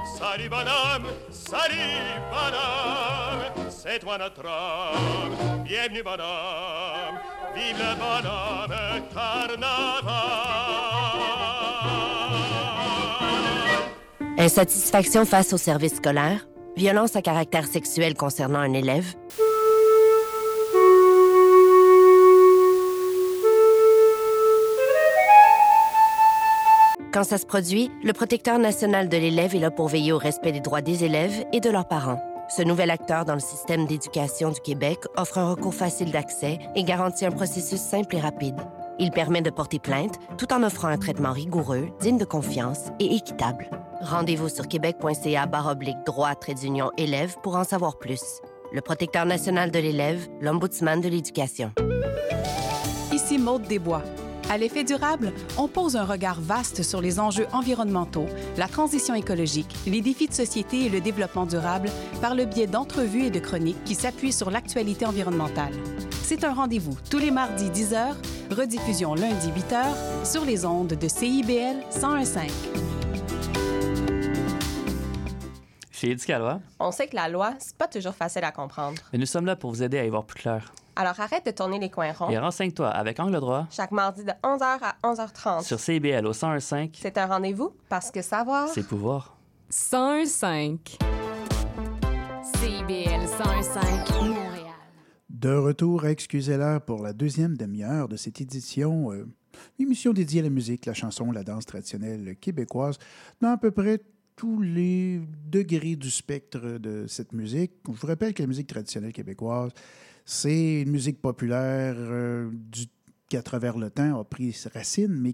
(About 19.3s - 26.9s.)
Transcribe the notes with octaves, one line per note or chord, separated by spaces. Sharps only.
A4
F#4
A4
C5
C#5
D#5
F#5
G#5
A5
A5
A5
A5
A5
A5
A5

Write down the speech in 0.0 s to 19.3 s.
salut bonhomme, salut bonhomme, Insatisfaction face au service scolaire, violence à caractère sexuel concernant un élève?